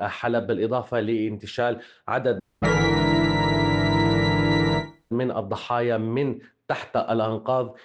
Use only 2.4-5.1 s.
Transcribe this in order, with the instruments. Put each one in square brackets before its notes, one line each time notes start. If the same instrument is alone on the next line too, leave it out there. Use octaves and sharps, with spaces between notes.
[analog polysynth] G#1 D3 E3 A#4 B6